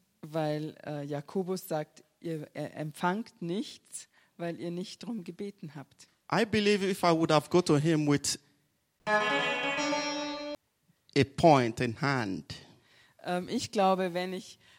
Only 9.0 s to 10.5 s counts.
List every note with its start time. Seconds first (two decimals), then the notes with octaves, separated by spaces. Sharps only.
9.07 G#3
9.20 B3
9.30 C#4
9.39 B3
9.63 C#4
9.77 D4
9.92 D4